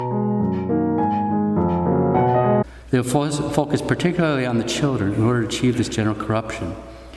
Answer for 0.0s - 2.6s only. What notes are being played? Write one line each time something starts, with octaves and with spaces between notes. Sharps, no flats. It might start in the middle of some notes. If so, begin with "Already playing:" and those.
Already playing: B2 A#5
G#3
F#2
D#3 A#3
G#2 G#5
D#3 G#3
F2
C#3 F#3 A#3
B2 F#5
D#5
G#3